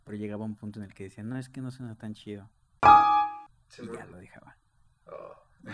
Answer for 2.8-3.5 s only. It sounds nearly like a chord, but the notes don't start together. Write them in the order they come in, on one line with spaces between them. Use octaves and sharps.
D6 G#5 D#6